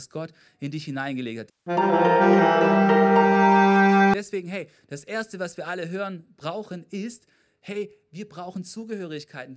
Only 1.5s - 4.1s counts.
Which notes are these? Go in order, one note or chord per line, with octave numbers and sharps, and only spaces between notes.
F3
G3 A#5
E3
F3
A#4
G3
A#4
E3
G3 E5
A#4
A#5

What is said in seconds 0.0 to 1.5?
das Gott in dich hineingelegt hat.